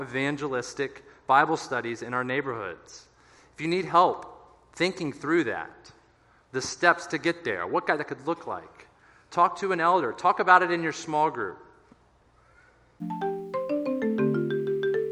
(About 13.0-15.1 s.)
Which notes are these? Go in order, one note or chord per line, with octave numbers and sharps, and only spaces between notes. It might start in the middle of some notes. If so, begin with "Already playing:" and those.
Already playing: F3 A3 D4
A5
G4 G5
C5 C6
D4 D5
C4 C5
A3 A4
D3 A3 C4 G4
F4
G4
G4
G4
A4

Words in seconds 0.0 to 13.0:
evangelistic Bible studies in our neighborhoods. If you need help thinking through that, the steps to get there, what that could look like. Talk to an elder, talk about it in your small group.